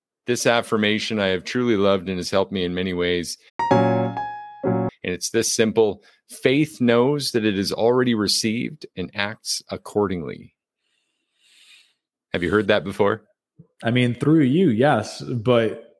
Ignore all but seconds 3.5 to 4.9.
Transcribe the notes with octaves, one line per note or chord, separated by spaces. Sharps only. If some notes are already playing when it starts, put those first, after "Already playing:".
A#5
A#2 F#3 C#4 G#5
G#5
A#2 F#3 C#4